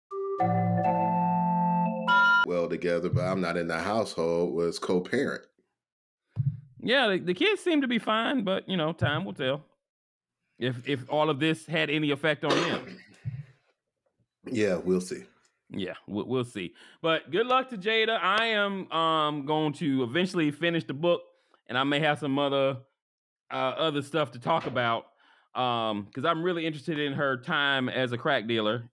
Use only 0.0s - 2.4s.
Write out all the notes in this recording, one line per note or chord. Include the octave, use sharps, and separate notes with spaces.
G4
A2 F3 D5 F#5
F3 A3 F#5 A5
B5 F6 F#7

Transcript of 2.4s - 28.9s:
well together, but I'm not in the household was co-parent. Yeah, the, the kids seem to be fine, but you know, time will tell. If if all of this had any effect on them, Yeah, we'll see. yeah, we'll, we'll see. But good luck to Jada. I am um going to eventually finish the book, and I may have some other uh, other stuff to talk about. Um, because I'm really interested in her time as a crack dealer